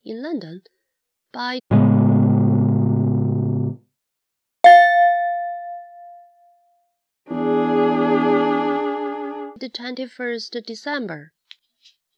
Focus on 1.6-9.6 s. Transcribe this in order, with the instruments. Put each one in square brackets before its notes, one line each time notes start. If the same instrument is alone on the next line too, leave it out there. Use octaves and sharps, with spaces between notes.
[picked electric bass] A2 C#3 G#3 B3
[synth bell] F5 A6
[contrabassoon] E2 [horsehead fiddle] D4 G#4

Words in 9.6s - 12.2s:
the 21st December.